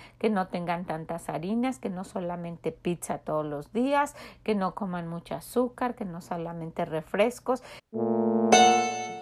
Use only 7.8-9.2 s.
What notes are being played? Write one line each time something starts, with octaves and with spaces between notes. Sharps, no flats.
A#2 A3
A4 F#5